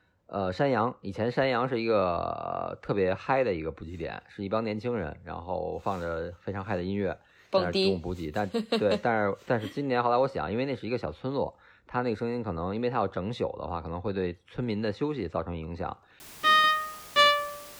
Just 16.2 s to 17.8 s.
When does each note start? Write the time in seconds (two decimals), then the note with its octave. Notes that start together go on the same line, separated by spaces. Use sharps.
16.44 D#5
17.17 D5